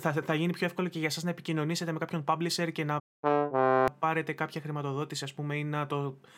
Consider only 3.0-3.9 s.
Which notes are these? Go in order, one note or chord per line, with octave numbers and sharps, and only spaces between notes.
D3
C3